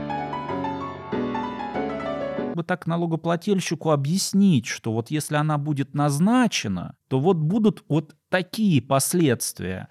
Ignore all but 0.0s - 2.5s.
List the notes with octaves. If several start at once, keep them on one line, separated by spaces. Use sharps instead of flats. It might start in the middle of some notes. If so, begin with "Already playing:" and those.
Already playing: D2 D3 A3 D4
G#5
F#5
B5
F#2 C#3 F#3 B5
A5
C#6
B1 B2 G#3 B3 D4
A5
B5
G#5
D2 D3 G#3 C#4 F#5
E5
E5
D5
C#5
B2 G#3 B3 D4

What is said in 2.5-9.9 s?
бы так налогоплательщику объяснить, что вот если она будет назначена, то вот будут вот такие последствия.